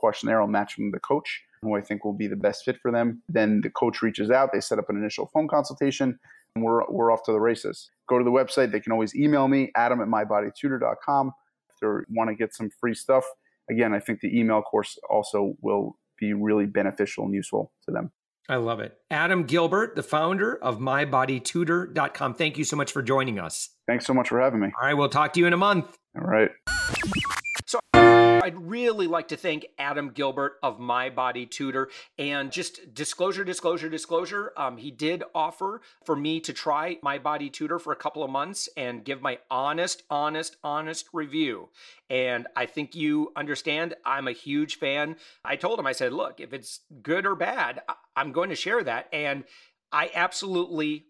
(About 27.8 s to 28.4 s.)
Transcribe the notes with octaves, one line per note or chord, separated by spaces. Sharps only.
A#2 F4